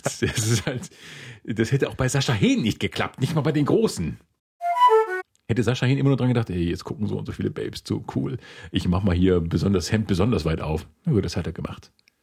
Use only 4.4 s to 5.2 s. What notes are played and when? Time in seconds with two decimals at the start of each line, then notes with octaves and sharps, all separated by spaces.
4.62 F5
4.74 B5
4.89 A4
5.07 F#4